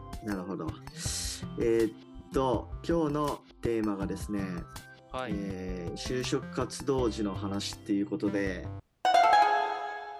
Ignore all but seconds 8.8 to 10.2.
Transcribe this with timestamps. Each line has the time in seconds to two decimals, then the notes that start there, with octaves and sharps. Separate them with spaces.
9.05 F#5
9.14 F5
9.23 A4
9.33 G#5
9.42 G#4